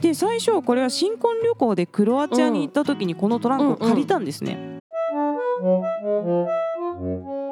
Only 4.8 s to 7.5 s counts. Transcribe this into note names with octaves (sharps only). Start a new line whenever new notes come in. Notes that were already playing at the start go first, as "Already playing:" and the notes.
E5
D4
B4
F#3
E5
G#3
F3
E5
F4
F#2
C#4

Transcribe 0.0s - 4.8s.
で最初これは新婚旅行でクロアチアに行った時にこのトランクを借りたんですね。